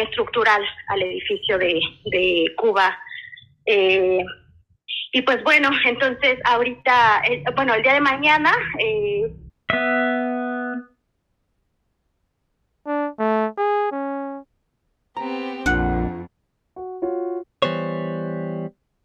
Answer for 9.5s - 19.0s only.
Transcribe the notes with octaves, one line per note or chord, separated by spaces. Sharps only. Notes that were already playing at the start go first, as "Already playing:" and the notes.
B3 E5
D4
A3
G#4
C#4
B3 C4 G4 A#5
A#1 F2 D4 F4 F#5
F#4
F4 F#4 C#5
E3 G3 B3 C5 C#5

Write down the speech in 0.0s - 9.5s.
estructural al edificio de, de Cuba. Eh, y pues bueno, entonces ahorita, bueno, el día de mañana eh,